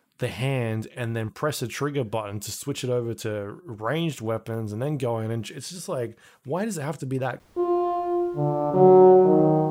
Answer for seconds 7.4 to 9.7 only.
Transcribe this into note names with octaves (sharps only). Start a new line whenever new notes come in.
F4
D3
F#3
D#3